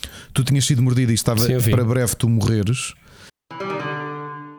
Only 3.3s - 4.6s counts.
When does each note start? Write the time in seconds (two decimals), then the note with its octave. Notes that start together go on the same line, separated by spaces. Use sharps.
3.51 E3
3.60 G3
3.70 D#3
3.79 D3